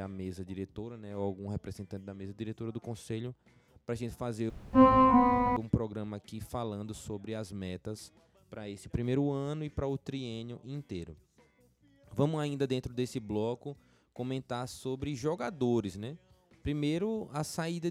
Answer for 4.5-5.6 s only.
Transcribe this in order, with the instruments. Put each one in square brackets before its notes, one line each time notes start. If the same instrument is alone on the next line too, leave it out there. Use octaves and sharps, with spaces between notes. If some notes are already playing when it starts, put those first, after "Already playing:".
[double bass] C4
B3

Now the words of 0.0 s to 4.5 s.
a mesa diretora, né, ou algum representante da mesa diretora do conselho para a gente fazer